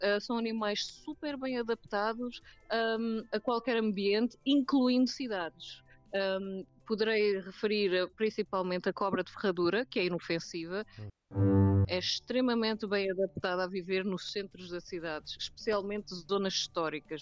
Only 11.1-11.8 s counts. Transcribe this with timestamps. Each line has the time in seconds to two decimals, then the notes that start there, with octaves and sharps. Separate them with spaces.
11.34 G2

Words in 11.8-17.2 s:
é extremamente bem adaptada a viver nos centros das cidades, especialmente zonas históricas.